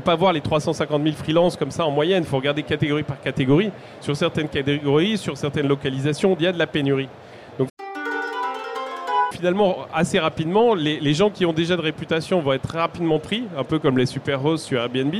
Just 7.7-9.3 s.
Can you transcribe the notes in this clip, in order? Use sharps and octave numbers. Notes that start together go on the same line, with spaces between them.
G4
D4
A#4
G4 A4
A#4
G4
B4
C4 A#4
A4
C4 A#4
C4 C5
C#5
F4
C5
G#4 B4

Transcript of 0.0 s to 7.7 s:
pas voir les 350 000 freelances comme ça en moyenne, il faut regarder catégorie par catégorie. Sur certaines catégories, sur certaines localisations, il y a de la pénurie. Donc